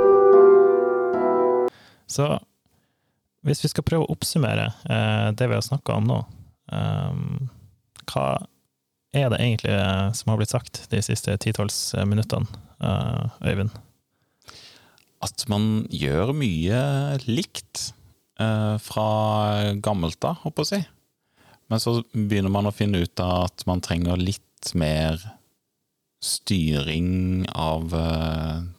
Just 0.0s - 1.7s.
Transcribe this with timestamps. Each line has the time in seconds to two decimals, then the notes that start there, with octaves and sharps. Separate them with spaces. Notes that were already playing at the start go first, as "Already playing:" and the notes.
Already playing: B2 G4 B4
0.32 B2 F4
1.13 B2 E4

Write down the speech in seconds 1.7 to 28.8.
Så hvis vi skal prøve å oppsummere det vi har snakka om nå, um, hva er det egentlig som har blitt sagt de siste titalls minuttene, Øyvind? At man gjør mye likt eh, fra gammelt av, holdt på å si. Men så begynner man å finne ut av at man trenger litt mer styring av eh,